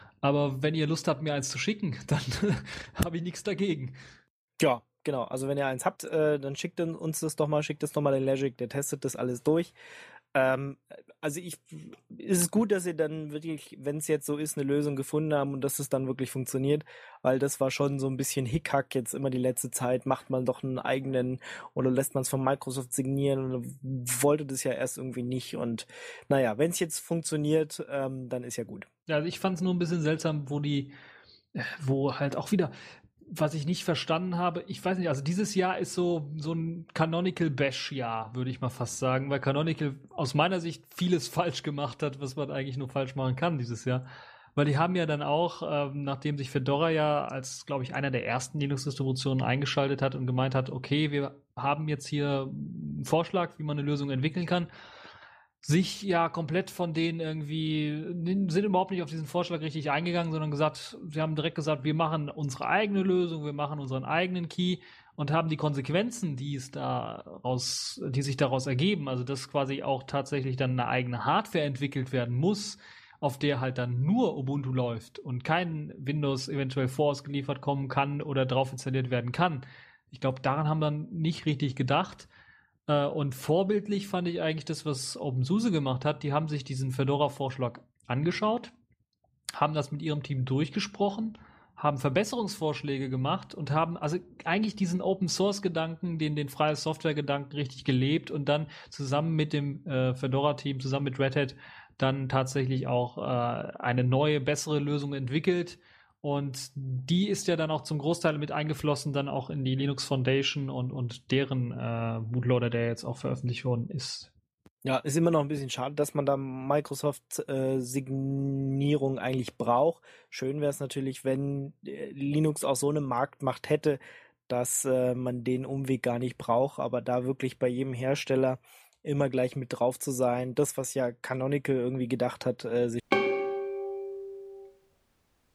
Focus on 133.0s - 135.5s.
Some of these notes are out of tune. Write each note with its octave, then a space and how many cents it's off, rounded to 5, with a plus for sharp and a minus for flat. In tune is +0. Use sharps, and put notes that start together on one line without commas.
G4 +0 C#5 +0